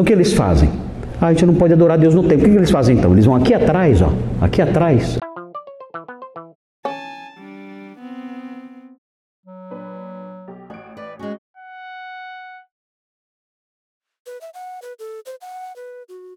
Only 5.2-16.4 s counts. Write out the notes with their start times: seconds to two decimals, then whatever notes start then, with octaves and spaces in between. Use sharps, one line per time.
5.22 E4
5.36 F3
5.55 D5
5.67 C#5
5.80 C5
5.94 E3
6.08 B3
6.22 C5
6.36 E3
6.85 C#4 G#5 A5
7.38 G3 D4
7.99 B3 C4
9.46 F#3
9.70 A#2 D4 B4
10.48 B1 G4
10.70 A1 F#4 D7
10.97 B4 D5
11.19 G#3 C#4 F#4
11.57 F#5
14.26 B4
14.41 E5
14.54 F#5
14.82 B4
14.99 A4
15.26 C5
15.41 F#5
15.76 B4
16.09 F#4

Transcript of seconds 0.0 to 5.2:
que eles fazem? Ah, a gente não pode adorar Deus no templo. O que eles fazem então? Eles vão aqui atrás, ó, aqui atrás,